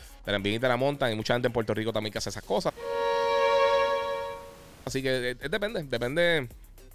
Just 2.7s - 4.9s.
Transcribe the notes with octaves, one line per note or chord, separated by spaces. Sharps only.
A#4 C#5